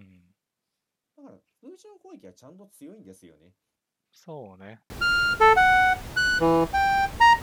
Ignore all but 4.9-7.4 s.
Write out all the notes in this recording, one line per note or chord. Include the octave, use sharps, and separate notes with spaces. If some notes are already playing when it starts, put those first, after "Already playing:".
F6
A4
F#5
F#6
E3
G5
A#5